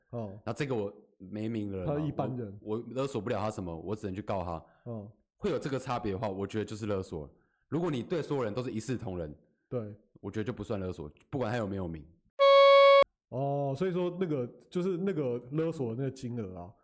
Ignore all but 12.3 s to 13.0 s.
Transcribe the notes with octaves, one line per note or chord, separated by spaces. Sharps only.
C#5